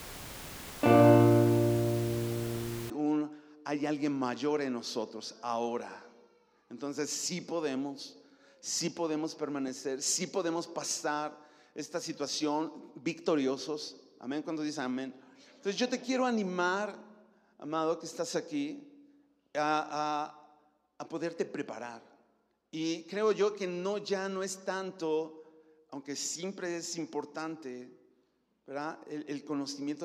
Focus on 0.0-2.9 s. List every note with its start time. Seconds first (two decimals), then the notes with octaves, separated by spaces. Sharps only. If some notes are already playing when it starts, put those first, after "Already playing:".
0.83 A#2 D4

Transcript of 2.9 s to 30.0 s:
un, hay alguien mayor en nosotros ahora. Entonces sí podemos, sí podemos permanecer, sí podemos pasar esta situación victoriosos. Amén, cuando dice amén. Entonces yo te quiero animar, amado, que estás aquí, a, a a poderte preparar. Y creo yo que no ya no es tanto, aunque siempre es importante, ¿verdad? El, conocimiento